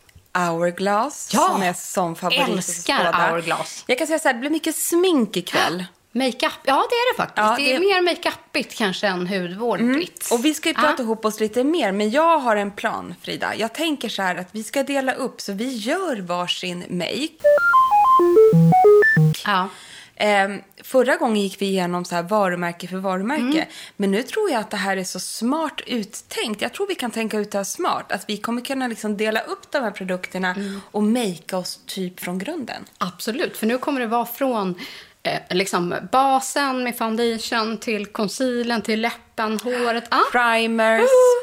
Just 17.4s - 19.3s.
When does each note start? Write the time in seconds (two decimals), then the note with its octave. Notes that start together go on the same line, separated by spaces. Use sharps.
17.44 D5
17.58 F6
17.73 C6
17.91 G#5
18.04 C6
18.19 F4
18.36 A4
18.53 E3
18.72 F#5
18.84 G#4
19.02 A6
19.17 D#3